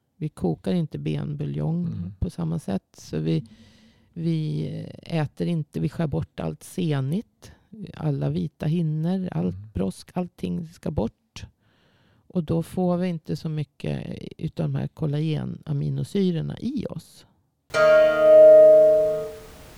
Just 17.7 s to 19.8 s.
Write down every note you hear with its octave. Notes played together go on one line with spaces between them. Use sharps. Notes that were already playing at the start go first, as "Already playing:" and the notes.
D#3 A3 A#3 D#4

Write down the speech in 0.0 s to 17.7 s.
Vi kokar inte benbuljong Mm. på samma sätt. Så vi, vi äter inte, vi skär bort allt senigt. Alla vita hinnor, allt Mm. brosk, allting ska bort. Och då får vi inte så mycket utav de här kollagenaminosyrorna i oss.